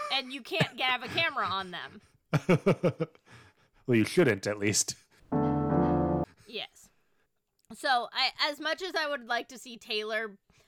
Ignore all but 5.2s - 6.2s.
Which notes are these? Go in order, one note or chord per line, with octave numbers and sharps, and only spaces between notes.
E2 D3 A3
E2 D3 F3